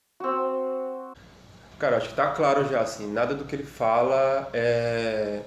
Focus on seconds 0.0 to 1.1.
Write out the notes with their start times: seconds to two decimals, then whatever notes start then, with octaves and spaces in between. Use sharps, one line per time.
0.20 C4 F#4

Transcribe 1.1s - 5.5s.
Cara, acho que tá claro já, assim, nada do que ele fala é.